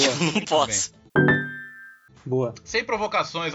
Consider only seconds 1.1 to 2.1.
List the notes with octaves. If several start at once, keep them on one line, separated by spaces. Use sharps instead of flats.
D3 F#3 B3 G6
A6